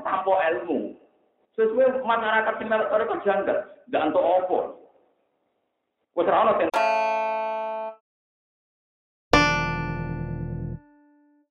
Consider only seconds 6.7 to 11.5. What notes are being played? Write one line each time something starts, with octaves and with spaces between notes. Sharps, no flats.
C#3 A3
E1 D#3 F3 D4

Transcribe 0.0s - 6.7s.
tanpa ilmu. Sesuai masyarakat melok kok janggal, ndak entuk apa. Wes ora ono sing